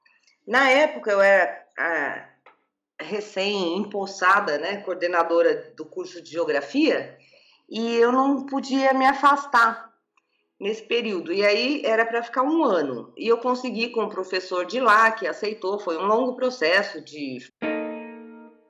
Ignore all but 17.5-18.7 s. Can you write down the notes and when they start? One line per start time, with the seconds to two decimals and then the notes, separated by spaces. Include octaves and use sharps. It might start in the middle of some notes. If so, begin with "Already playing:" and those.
17.62 A#3 D#4 A4